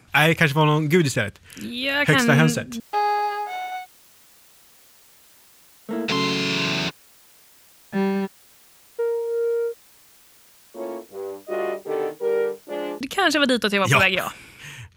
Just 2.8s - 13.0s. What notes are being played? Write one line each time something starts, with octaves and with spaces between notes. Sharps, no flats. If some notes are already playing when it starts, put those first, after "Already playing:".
G#4
F#5
A3 A#3 E4
E2 C#3 F#3 A3 C6
G3
A#4
A2 A#3 C#4 F4 C#5
G2
D2 G3 F4 F#4 D#5
B2 D3 D#3 G4 A4
D3 G3 G4 A#4
F3 G#3 D4